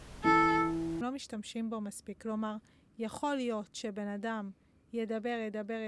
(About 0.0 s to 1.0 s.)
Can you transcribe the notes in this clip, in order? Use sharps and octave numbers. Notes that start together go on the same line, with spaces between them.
E3 A4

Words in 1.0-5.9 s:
לא משתמשים בו מספיק. כלומר, יכול להיות שבן אדם ידבר, ידבר,